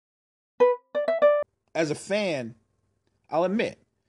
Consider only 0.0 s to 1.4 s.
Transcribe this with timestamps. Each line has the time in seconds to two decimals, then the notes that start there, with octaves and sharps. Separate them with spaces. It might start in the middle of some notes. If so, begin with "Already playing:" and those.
0.60 B4
0.95 D5
1.08 E5
1.22 D5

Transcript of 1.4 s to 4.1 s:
As a fan, I'll admit,